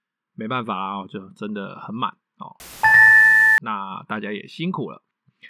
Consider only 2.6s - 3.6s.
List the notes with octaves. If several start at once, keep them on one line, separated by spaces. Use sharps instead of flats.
A5 A6
A#6